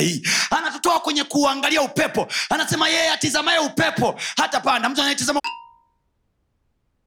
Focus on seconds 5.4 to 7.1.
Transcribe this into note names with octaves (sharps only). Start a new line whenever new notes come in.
A#5 B5 F7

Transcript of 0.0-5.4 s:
hii. Anatutoa kwenye kuangalia upepo. Anasema yeye atizamaye upepo hatapanda. Mtu anayetizama